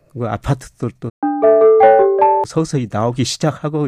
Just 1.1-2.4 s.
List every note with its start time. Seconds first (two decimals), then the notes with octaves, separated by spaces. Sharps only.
1.23 D4
1.42 A4 E5
1.61 A4
1.80 C#5 G5
1.99 G4
2.19 D5 A5